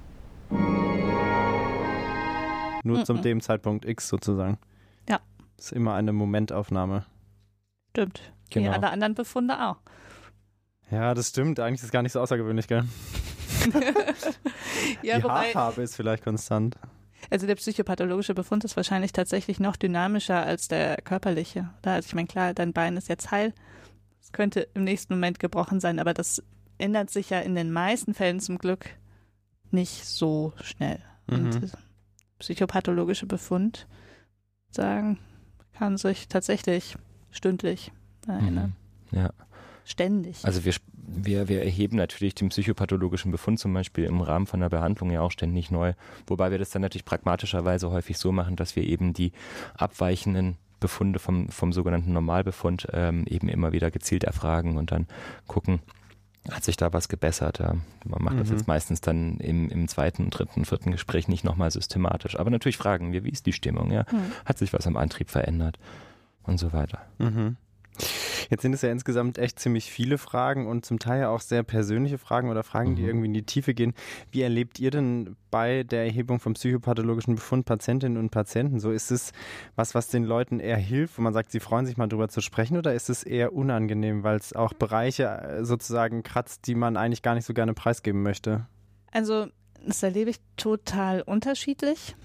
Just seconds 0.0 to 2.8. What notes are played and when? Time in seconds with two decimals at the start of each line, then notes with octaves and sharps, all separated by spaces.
0.51 F1 G2 E3 F3 G#4 A#4 C#5 C#6
1.05 G#2 A#4
1.79 D#4 G#5 A#5 C6